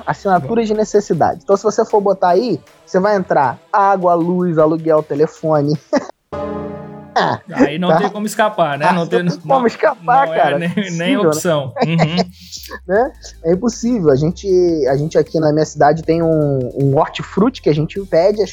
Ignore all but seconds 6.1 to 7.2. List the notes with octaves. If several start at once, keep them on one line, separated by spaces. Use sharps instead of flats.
F2 D3 G#3 D4 G#4